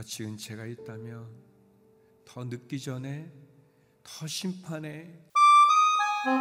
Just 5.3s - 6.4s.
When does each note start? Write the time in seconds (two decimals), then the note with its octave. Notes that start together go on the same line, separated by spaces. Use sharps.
5.36 D6
5.69 D#6
5.99 G#5
6.25 C4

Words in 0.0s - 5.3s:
지은 죄가 있다면 더 늦기 전에 더 심판의